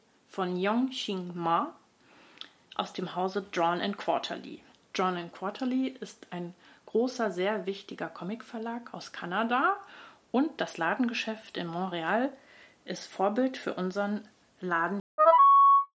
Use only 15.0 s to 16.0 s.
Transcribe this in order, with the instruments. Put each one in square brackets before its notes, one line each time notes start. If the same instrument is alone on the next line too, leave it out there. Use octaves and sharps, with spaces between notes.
[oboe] D#5
E5
B5
C#6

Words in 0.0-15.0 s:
von Yong Xing Ma aus dem Hause Drawn and Quarterly. Drawn and Quarterly ist ein großer, sehr wichtiger Comicverlag aus Kanada und das Ladengeschäft in Montreal ist Vorbild für unseren Laden